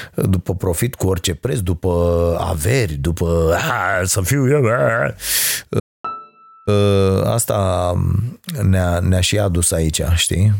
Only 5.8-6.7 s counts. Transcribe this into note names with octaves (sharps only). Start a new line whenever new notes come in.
E6